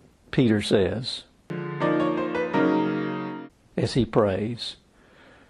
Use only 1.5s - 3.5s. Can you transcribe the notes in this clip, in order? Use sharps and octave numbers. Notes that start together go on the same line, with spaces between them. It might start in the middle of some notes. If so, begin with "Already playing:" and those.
Already playing: D3 F3 G#3
F3 A#3 D#4 D5
C#5
C5
B4
C#3 F#3 A#3 D#4 A#4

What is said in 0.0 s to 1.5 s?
Peter says,